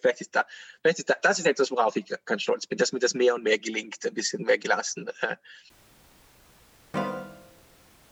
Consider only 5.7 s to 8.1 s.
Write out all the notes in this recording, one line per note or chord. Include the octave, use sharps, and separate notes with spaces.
D#3 G3 B3 E4 C5 F5